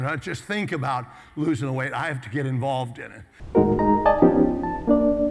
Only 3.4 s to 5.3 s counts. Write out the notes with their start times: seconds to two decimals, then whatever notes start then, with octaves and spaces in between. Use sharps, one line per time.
3.55 D#2 A2 G#3 D#4 F#4 A#4
3.79 G#3 D#4 A#5
4.06 D5 D#5 G#5 A5
4.22 F3 B3 C#4 D#4 G4
4.63 A5
4.87 A#3 D4 D5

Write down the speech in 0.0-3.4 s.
Not just think about losing the weight, I have to get involved in it.